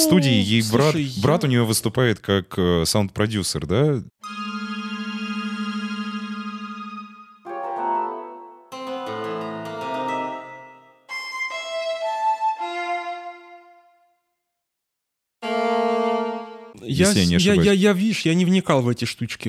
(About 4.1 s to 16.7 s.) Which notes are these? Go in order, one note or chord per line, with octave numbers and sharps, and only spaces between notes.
G#3 A3 C6 D#6 F6 G#6
F4 G4 G#4 C#5
G4 B4 C5 A#5
A3 B3 E5 F#5
E6
C4
B3
A2
E3
A#5
A#3
C3
D#4
E5
C6
E5
A5
F4
A3 A#3